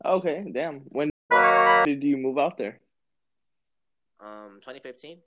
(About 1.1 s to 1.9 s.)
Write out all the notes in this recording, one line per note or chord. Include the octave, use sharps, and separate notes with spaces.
D#3 F#3 A#3 B4
C#5
C#5
B5